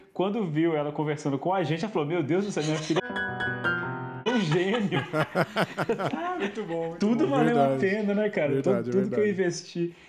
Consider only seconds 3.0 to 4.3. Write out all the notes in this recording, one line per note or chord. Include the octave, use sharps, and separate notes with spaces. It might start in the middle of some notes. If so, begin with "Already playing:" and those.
Already playing: B3 F#6 G#6
G3
F#6 G#6
B2
F#6 G#6
B2
F3 F6 G6
C3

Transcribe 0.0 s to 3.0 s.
Quando viu ela conversando com a gente, ela falou: Meu Deus do céu, minha filha